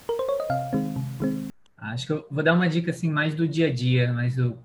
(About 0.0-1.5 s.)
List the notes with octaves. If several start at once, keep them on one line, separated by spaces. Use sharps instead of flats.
A#4
C5
C#5
D#5
C3 F5
D#3 G#3 C4
C3
D#3 G#3 C4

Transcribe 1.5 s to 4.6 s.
Acho que eu vou dar uma dica assim mais do dia a dia, mas eu,